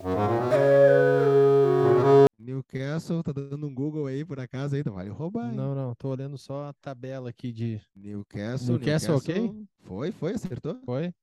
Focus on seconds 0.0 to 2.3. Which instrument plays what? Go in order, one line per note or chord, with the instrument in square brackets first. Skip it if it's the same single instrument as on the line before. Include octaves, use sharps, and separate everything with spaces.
[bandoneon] F#2
G#2
A#2
B2
[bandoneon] C#3 [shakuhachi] D#5
[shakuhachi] C#5
B4
G#4
F#4
[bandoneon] A#2
B2
[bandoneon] C#3 [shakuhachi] G#4